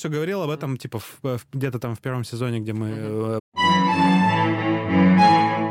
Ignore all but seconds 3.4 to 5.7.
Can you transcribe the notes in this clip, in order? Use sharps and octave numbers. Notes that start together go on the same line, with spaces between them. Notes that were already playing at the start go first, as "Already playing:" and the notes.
F#2 E3 B5
F#2 E3 A5
A2 E3
A2 E3
F#2 E3
A2 E3 G#5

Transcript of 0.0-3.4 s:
всего, говорил об этом, типа, в- в- где-то там в первом сезоне, где мы э,